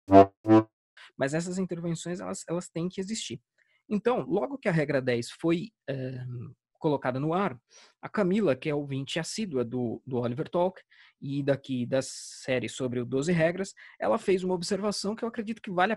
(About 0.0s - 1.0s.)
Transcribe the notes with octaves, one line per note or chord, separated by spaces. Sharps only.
G2
A2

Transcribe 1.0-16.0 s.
mas essas intervenções, elas, elas têm que existir. Então, logo que a regra 10 foi é, colocada no ar, a Camila, que é ouvinte assídua do, do Oliver Talk e daqui das séries sobre o 12 regras, ela fez uma observação que eu acredito que vale a